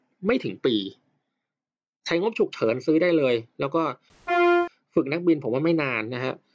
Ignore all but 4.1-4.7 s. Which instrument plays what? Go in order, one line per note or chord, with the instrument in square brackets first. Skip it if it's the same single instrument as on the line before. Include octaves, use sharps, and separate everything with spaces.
[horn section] F4